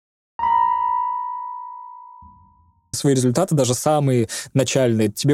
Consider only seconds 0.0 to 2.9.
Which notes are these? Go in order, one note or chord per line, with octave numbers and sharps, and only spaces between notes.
A#5 B5